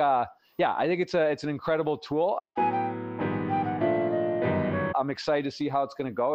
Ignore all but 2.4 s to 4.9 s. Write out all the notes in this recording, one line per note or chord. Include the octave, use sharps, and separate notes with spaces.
A2 F#3 B3 G#5
G5
A#1 G#2 D#3 G3 B3
G5
F#5
A#2 F3 A3 D4 F4 E5
D#5
G1 F#2 D#3 G3 B3
C#5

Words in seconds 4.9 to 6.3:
I'm excited to see how it's going to go.